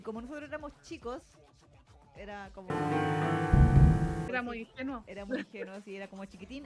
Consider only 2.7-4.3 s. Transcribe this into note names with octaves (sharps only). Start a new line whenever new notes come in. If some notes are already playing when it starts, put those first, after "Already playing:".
Already playing: D3 D#3 F3
D#3
E3
C#3
D#3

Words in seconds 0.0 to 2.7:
Y como nosotros éramos chicos, era como...